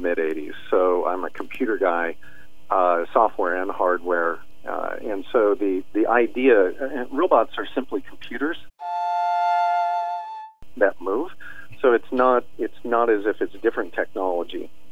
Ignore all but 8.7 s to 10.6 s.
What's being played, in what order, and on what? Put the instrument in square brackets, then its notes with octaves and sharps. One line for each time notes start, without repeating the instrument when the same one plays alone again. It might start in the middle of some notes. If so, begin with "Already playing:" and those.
[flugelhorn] F5 [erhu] A5